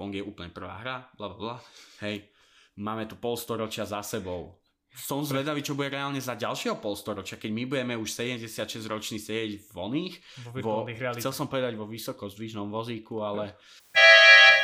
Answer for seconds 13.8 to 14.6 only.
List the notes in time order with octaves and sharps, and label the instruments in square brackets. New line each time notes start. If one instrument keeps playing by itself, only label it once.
[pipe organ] C#5 D#5 E5 G5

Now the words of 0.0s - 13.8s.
Pong je úplne prvá hra, bla bla bla. Hej, máme tu polstoročia za sebou. Som zvedavý, čo bude reálne za ďalšieho polstoročia, keď my budeme už 76 roční sedieť v oných, vo, vo chcel som povedať vo vysokozdvižnom vozíku, ale...